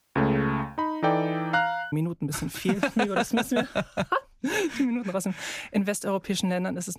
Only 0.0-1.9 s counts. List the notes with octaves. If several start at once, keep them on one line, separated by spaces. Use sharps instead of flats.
C#2 C#3 A3
D#4 B5
E3 D#4 A4 D5 G5
F5 A#5 F#6